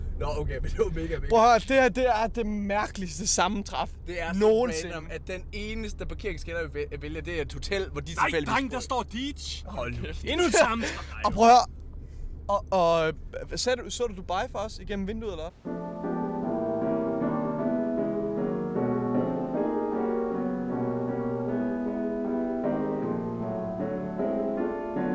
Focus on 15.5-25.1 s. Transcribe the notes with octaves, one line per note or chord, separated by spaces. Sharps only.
F3 A3 D4
F3 G#3 B3 D4 G4
A2 E3 G3 A#3
C3 E3 G3 A#3 C#4
C3 D#3 G3 A#3 D4
G#3 B3 E4
C#3 E3 G#3
D#3 F#3 A#3
B2 G#3 C#4 F#4 A4
D3 F3 A3 C4
A#3 D#4 G#4
G3 A#3 C#4 F#4
C#3 F#3 B3
B2 G3 A#3 C#4 F#4
B2 G3 A#3 C#4
G#3 B3 E4 G#4
G#3 B3 E4
G3 B3 E4
D#3 G#3 C4 D#4 G4
A#2 F3 A3
A2 F#3 A3
D3 F#3 A3
G#3 C4 E4
A3 D4 F4
D3 F#3 B3